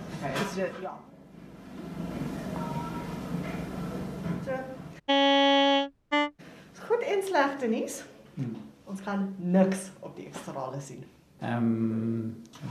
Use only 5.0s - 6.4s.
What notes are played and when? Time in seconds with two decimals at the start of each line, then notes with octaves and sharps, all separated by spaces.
5.09 C#4
6.12 D4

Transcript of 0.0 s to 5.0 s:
Okay, just, yeah. So,